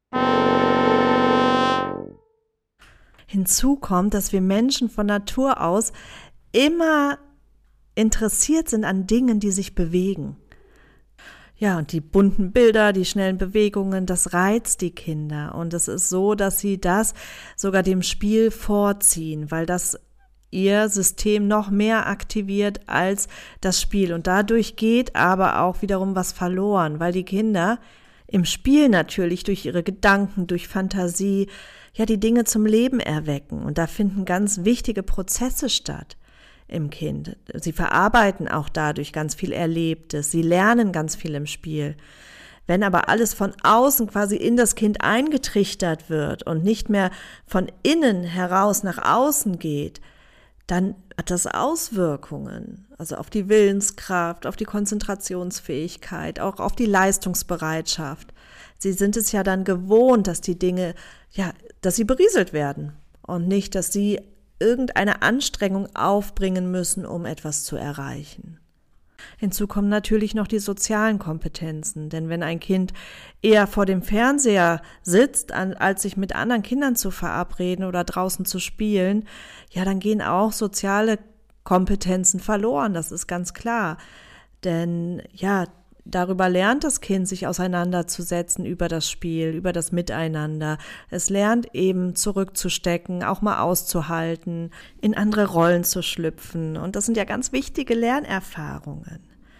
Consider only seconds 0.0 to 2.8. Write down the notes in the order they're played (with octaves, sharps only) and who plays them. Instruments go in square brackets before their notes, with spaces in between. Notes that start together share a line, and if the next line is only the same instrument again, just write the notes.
[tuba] F#1 [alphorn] B3 [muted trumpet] C4 [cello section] A4 A#4